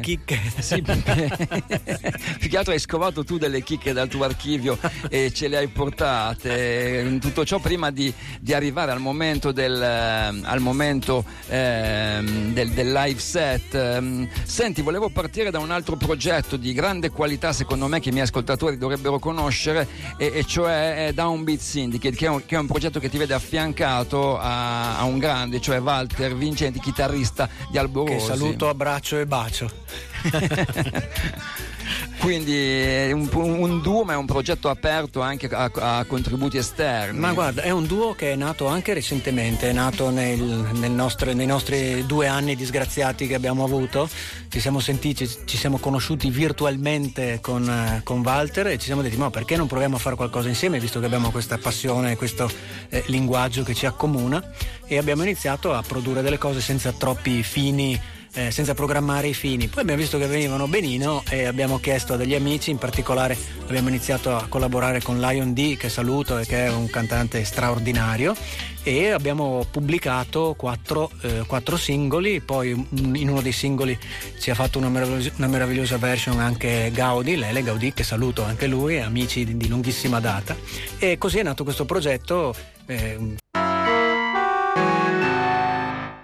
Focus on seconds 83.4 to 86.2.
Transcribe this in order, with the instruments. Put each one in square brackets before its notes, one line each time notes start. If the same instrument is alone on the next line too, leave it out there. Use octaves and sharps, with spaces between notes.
[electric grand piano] F#2 F5 [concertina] E4
[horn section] A#3 B5 [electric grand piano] C#7
[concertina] F#4 G4
[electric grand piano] E3 F#3 G#3 [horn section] F#4 [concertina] C#5 G#5
[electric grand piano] G#1 C3 E7 [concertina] A5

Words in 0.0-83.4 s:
chicche. Sì, più che altro hai scovato tu delle chicche dal tuo archivio e ce le hai portate. Tutto ciò prima di, di arrivare al momento del, ehm, al momento, ehm, del, del live set. Ehm, Senti, volevo partire da un altro progetto di grande qualità, secondo me, che i miei ascoltatori dovrebbero conoscere, e, e cioè è Downbeat Syndicate, che è, un, che è un progetto che ti vede affiancato a, a un grande, cioè Walter Vincenti, chitarrista di Alborosi. Che saluto, abbraccio e bacio. Quindi è un, un duo, ma è un progetto aperto anche a, a contributi esterni. Ma guarda, è un duo che è nato anche recentemente, è nato nel, nel nostre- nei nostri due anni disgraziati che abbiamo avuto. Ci siamo sentiti, ci siamo conosciuti virtualmente con, eh, con Walter e ci siamo detti: ma perché non proviamo a fare qualcosa insieme, visto che abbiamo questa passione, questo eh, linguaggio che ci accomuna? E abbiamo iniziato a produrre delle cose senza troppi fini. Eh, senza programmare i fini. Poi abbiamo visto che venivano benino e abbiamo chiesto a degli amici, in particolare abbiamo iniziato a collaborare con Lion D, che saluto e che è un cantante straordinario, e abbiamo pubblicato quattro, eh, quattro singoli, poi in uno dei singoli ci ha fatto una meravigliosa, una meravigliosa version anche Gaudi, Lele Gaudi, che saluto anche lui, amici di, di lunghissima data, e così è nato questo progetto eh,